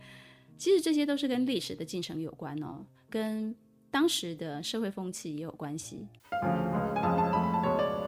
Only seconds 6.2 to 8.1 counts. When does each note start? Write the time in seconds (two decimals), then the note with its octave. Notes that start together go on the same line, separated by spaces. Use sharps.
6.32 F5
6.42 D2 C#3 F3
6.73 C#2 C#3 G#3
6.96 G#5
7.03 F2 C#3 F3 G#3 A5
7.18 A5
7.33 F2 F3 A3 B5
7.43 B5
7.54 A5
7.63 C#2 B2 G#3 C#5
7.79 D5